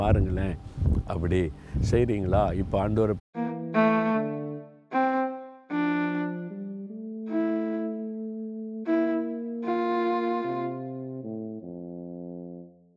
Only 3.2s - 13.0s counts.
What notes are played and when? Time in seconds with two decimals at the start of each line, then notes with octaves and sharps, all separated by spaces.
3.35 E3 A#3
3.74 A3
4.14 D3
4.93 C4
5.71 F3 D4
6.50 G3
6.90 A3
7.29 E4
8.86 A#3 E4
9.65 F4
10.44 C3
11.24 A2
11.62 F2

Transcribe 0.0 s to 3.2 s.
பாருங்களேன். அப்படி. செய்கிறீங்களா இப்போ ஆண்டவரை